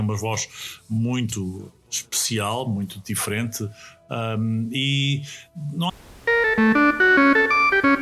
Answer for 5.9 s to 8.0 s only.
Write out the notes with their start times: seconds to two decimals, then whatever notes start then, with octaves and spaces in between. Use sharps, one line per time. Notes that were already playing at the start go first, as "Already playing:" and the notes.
6.27 A#4
6.44 A4
6.58 A3
6.75 D4
7.00 F#4
7.17 C#4
7.35 A4
7.51 D6
7.72 G4
7.84 C#4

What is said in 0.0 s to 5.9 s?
é uma voz muito especial, muito diferente. Um, e não